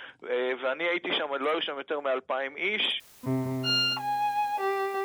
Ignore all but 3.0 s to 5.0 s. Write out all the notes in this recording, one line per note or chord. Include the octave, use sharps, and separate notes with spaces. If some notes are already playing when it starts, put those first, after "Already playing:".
C3
F6
G#5
G4